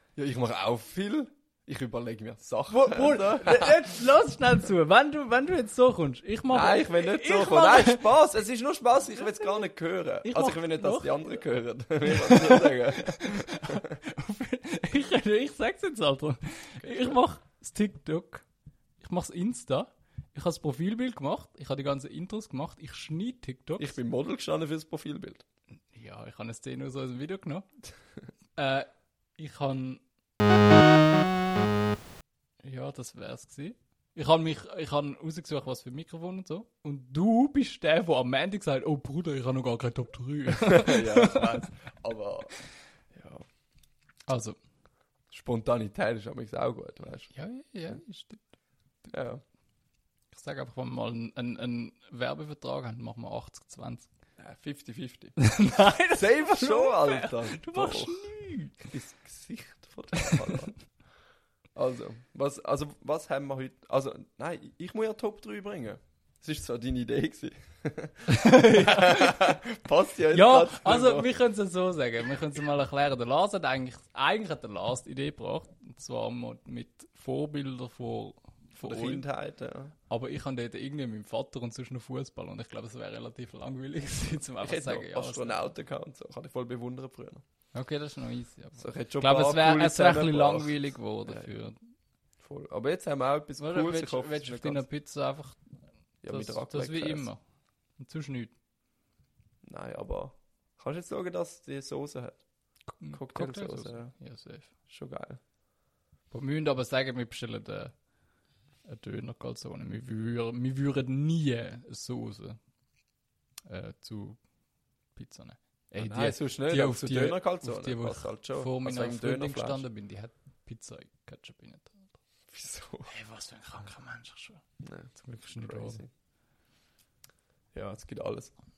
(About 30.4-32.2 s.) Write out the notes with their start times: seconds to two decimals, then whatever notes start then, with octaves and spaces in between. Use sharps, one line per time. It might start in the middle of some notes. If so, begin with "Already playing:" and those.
Already playing: G#2
30.50 F#4
30.70 D#3 F#4
31.13 F#3
31.56 G#2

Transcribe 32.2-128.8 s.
ja, das wär's gewesen. Ich habe mich, ich habe rausgesucht, was für Mikrofon und so. Und du bist der, der am Ende gesagt hat, oh Bruder, ich habe noch gar kein Top 3. ja, ich weiß. Aber ja, also, Spontanität ist aber auch gut, weißt ja, ja, ja, stimmt. du? Ja. Ich sage einfach, wenn wir mal einen, einen, einen Werbevertrag haben, machen wir 80-20. Ja, 50-50. Nein, das Selber schon, Alter. Du machst nichts. Das Gesicht von der Kamera. Also, was, also, was haben wir heute? Also, nein, ich muss ja Top 3 bringen. Das ist zwar deine Idee gewesen. Passt ja jetzt Ja, also wir können es so sagen. Wir können es mal erklären. Der Lars hat eigentlich, eigentlich hat der Lars die Idee gebracht. Und zwar mit- Vorbildern von, von der. Kindheit, ja. Aber ich habe dort irgendwie mit meinem Vater und sonst noch Fußball. Und ich glaube, es wäre relativ langweilig gewesen, zum Ich einfach hätte zu sagen, ja. Astronauten gehabt und so. Ich hatte voll bewundern früher. Okay, das ist noch easy. Aber So, ich ich glaube, es wäre wär ein bisschen langweilig geworden Ja. für. Voll. Aber jetzt haben wir auch etwas Cooles. Ich willst, hoffe, willst du auf deiner Pizza einfach ja, das, mit das wie immer? Und sonst nichts. Nein, aber kannst du jetzt sagen, dass die Soße hat? Cocktailsoße, ja. Ja, safe. Schon geil. Wir müssen aber sagen, wir bestellen den eine Döner Calzone. Wir würden, wir würden nie eine Soße äh, zu Pizza nehmen. Ey, Nein, sonst nicht. die auf die- Dönerkalzone auf die, wo passt halt schon. vor Also meiner wegen Freundin gestanden bin, die hat Pizza Ketchup rein. Wieso? Hey, was für ein kranker Mensch schon. Nein, Zum Glück ist nicht crazy. Ja, es gibt alles.